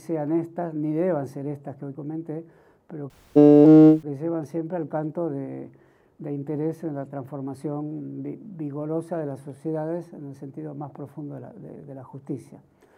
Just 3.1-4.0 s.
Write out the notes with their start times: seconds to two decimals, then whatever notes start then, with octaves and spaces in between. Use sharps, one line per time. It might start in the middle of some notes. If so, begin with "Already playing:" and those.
3.36 D3
3.65 D#3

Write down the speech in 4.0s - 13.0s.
que llevan siempre al canto de, interés en la transformación vigorosa de las sociedades en el sentido más profundo de la, de la, justicia.